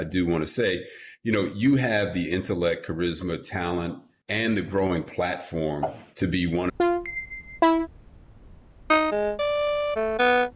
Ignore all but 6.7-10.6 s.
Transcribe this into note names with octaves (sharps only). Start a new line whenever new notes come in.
F4
C7
E4
D#4
G#3
D5
A3
B3